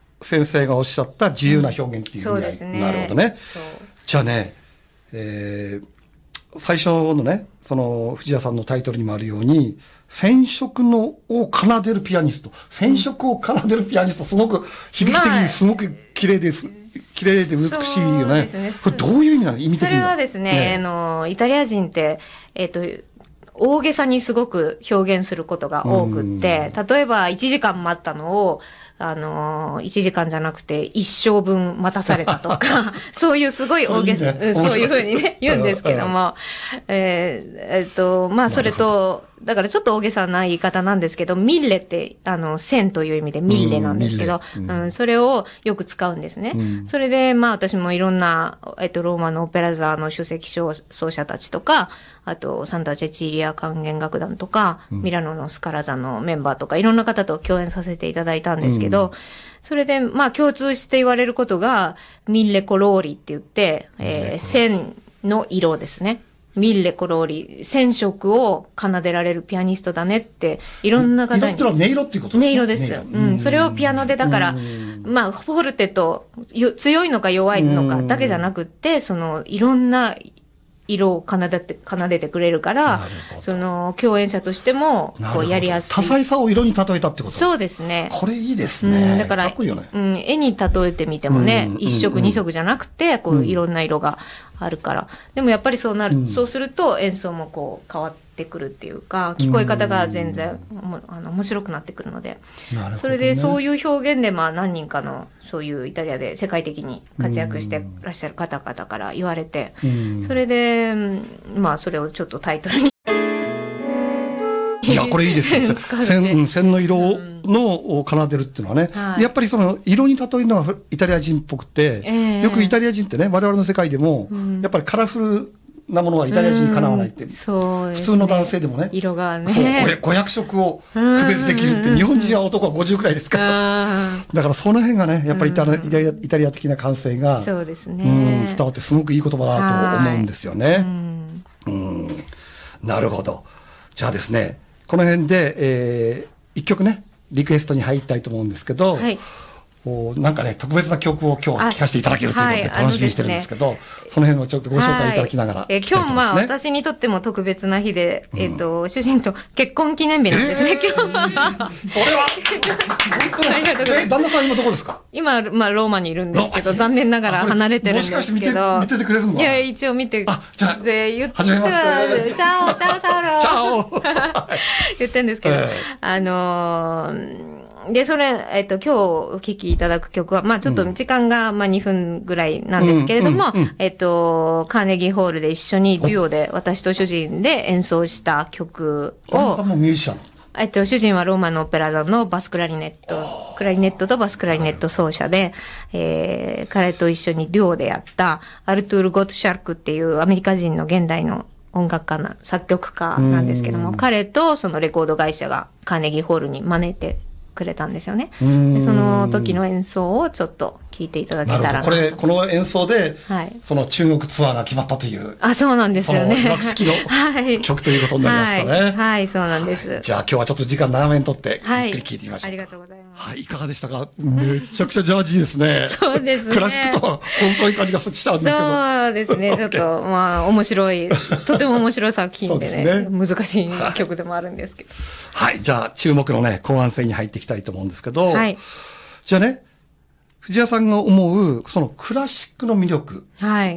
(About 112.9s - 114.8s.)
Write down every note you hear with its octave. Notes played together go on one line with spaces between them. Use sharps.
A3 D4 E4 G#4
B2
B3 C#4 D4
G#4 A4